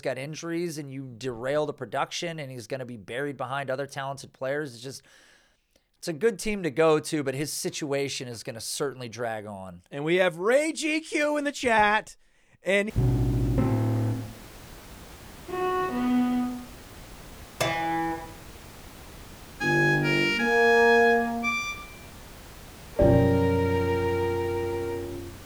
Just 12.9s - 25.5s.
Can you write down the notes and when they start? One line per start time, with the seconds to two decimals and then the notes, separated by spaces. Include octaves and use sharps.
12.96 A1 B2
13.58 A2 C4
15.50 F#4
15.93 B3
17.61 E3
19.61 G1 G#5
20.03 A#4
20.40 A#3 G#5
21.44 D6
22.99 F#2 B2 F3 C#4 G4 A#4 D5